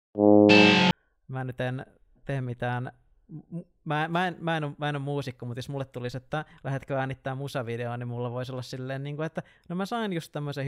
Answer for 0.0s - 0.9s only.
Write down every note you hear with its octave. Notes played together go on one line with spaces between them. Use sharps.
G#2
F#3 A5